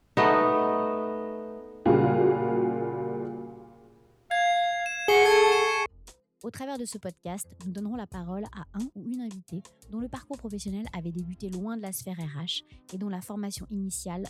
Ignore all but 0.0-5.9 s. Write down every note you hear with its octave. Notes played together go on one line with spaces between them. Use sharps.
A3 B3 D#4
A#2 C#3 G3 F4 F#4 G#4
F5 G#6
E7
G#4 F#5 C#6 C7 G7
A4 C#6 G#6 C#7
E7